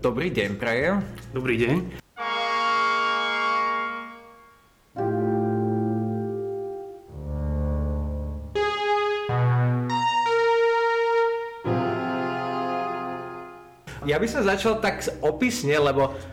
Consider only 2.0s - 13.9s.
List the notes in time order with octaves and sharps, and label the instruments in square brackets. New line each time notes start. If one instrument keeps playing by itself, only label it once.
[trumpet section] G#3 A#3 F5 C#6
[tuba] A2 [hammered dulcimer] F4 G4
[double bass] D2 G#2
[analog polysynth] G#4
B2
A#5
A#4
[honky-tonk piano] C3 F3 F#3 [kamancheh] F4 G#4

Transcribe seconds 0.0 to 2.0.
Dobrý deň, prajem. Dobrý deň.